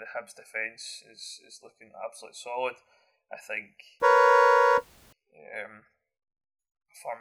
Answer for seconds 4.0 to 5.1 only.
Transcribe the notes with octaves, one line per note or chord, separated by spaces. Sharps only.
A#4 B4 C#5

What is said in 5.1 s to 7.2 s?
Um, for